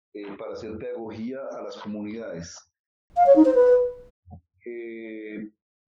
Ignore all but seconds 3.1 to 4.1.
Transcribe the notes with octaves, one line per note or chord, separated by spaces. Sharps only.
F5
C#5
D#4
C5
B4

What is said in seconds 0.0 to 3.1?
para hacer pedagogía a las comunidades.